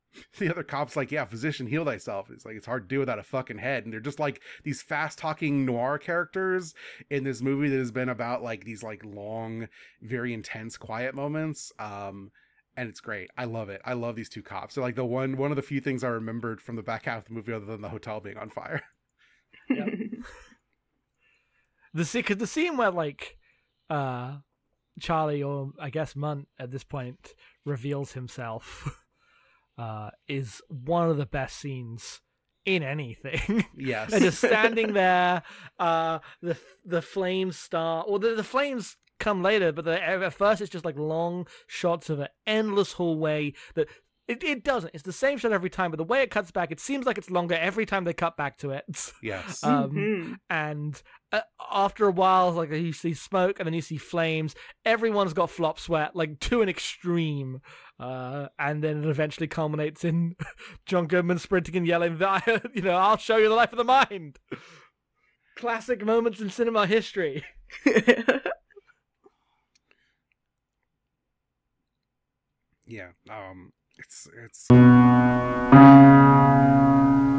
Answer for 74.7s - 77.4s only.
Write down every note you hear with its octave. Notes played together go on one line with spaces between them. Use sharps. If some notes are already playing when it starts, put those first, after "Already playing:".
Already playing: B2
C#3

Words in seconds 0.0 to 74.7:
the other cop's like, yeah, physician, heal thyself. It's like it's hard to do without a fucking head, and they're just like these fast talking noir characters in this movie that has been about like these like long, very intense, quiet moments. Um, and it's great. I love it. I love these two cops. They're like the one one of the few things I remembered from the back half of the movie, other than the hotel being on fire. The scene, cause the scene where like uh Charlie or I guess Mundt at this point reveals himself uh is one of the best scenes in anything. Yes. They're just standing there. Uh, the the flames start, or the, the flames come later, but the, at first it's just like long shots of an endless hallway that. It, it doesn't. It's the same shot every time, but the way it cuts back, it seems like it's longer every time they cut back to it. yes. Um, Mhm. and uh, after a while, like you see smoke and then you see flames. Everyone's got flop sweat, like to an extreme. Uh, and then it eventually culminates in John Goodman sprinting and yelling, that, "You know, I'll show you the life of the mind." Classic moments in cinema history. yeah. Um it's it's